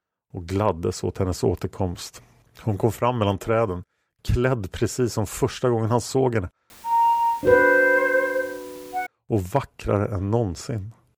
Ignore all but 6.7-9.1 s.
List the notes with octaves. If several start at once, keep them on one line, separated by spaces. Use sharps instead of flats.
A#5
D4 F#4 B4 C5
F#5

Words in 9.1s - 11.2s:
och vackrare än någonsin.